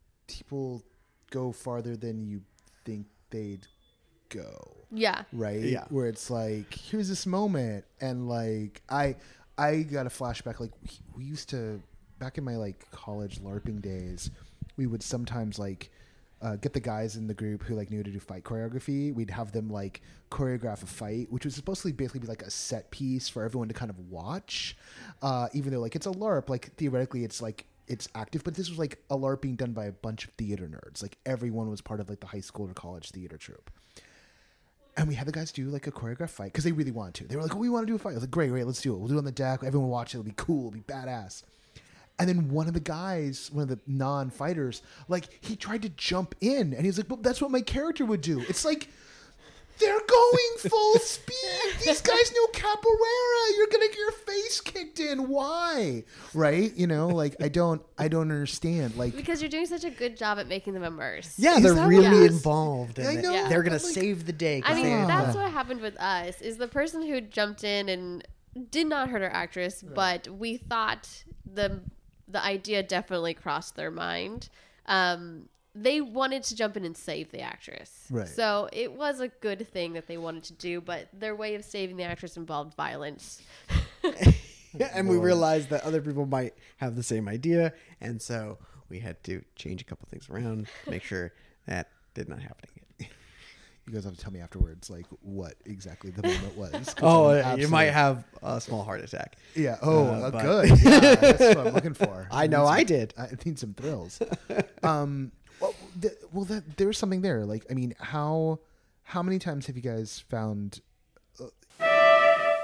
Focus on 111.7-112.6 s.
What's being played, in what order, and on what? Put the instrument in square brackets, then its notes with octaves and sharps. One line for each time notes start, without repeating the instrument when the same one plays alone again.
[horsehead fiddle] D5 E5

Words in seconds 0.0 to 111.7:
people go farther than you think they'd go yeah, right Yeah. where it's like here's this moment and like i i got a flashback like we, we used to back in my like college larping days we would sometimes like uh, get the guys in the group who like knew to do fight choreography we'd have them like choreograph a fight which was supposed to basically be like a set piece for everyone to kind of watch uh, even though like it's a larp like theoretically it's like it's active but this was like a larp being done by a bunch of theater nerds like everyone was part of like the high school or college theater troupe and we had the guys do like a choreographed fight because they really wanted to. They were like, "Oh, we want to do a fight." I was like, "Great, great, let's do it. We'll do it on the deck. Everyone watch it. It'll be cool. It'll be badass." And then one of the guys, one of the non-fighters, like he tried to jump in, and he's like, "Well, that's what my character would do." It's like they're going full speed. These guys know capoeira. You're gonna get your face kicked in. Why? Right? You know, like I don't, I don't understand. Like because you're doing such a good job at making them immerse. yeah Is they're really what it is? involved and I they- know, they're gonna like- save the day. I mean, they- that's what happened with us. Is the person who jumped in and did not hurt our actress, but we thought the the idea definitely crossed their mind. Um, they wanted to jump in and save the actress, Right. So it was a good thing that they wanted to do, but their way of saving the actress involved violence. and we realized that other people might have the same idea, and so we had to change a couple things around, make sure that did not happen again. You guys have to tell me afterwards, like what exactly the moment was. Oh, I'm you might have a small heart attack. Yeah. Oh, Uh, uh, but- good. Yeah, that's what I'm looking for. I know some- I did. I need some thrills. um. Well, th- well, that, there's something there. Like, I mean, how how many times have you guys found uh,